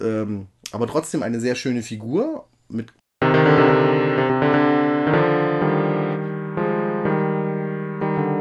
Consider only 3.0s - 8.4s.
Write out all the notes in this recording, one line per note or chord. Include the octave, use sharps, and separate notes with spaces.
C3 D#3
C3 D#3
D3
C3 D#3
D3
C3
C3
D3
D3
D#3
D3 F3
D#3 G3
F3 G#3
D#3 G3
D#3 G3
D3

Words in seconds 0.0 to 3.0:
ähm, aber trotzdem eine sehr schöne Figur mit,